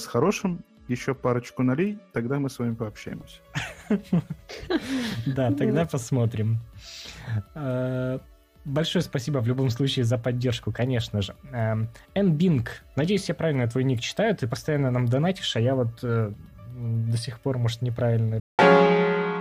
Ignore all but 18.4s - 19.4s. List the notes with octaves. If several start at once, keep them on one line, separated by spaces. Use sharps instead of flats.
F3 F#3 G#3 C#4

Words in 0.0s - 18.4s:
хорошим, еще парочку налей, тогда мы с вами пообщаемся. Да, тогда посмотрим. Большое спасибо в любом случае за поддержку, конечно же. Энбинг. Надеюсь, я правильно твой ник читаю. Ты постоянно нам донатишь, а я вот э, до сих пор, может, неправильно